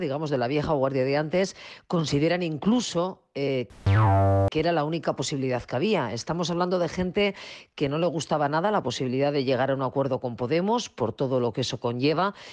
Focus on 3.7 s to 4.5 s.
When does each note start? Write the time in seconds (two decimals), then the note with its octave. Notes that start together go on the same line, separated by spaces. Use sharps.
3.86 G2
3.96 A2
4.06 G2